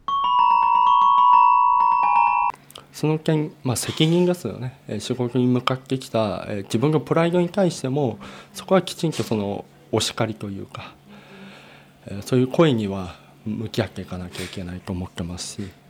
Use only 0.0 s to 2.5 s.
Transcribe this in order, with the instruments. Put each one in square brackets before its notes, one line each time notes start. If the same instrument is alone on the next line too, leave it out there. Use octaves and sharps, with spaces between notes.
[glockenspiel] C#6
B5
A#5
A#5
A#5
B5
C#6
C#6
B5
A#5
A#5
A#5
G#5
A#5
A#5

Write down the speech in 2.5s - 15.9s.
その点、まあ、責任ですよね、えー仕事に向かってきた、えー自分のプライドに対してもそこはきちんとそのお叱りというか、えーそういう声には向き合っていかなきゃいけないと思ってますし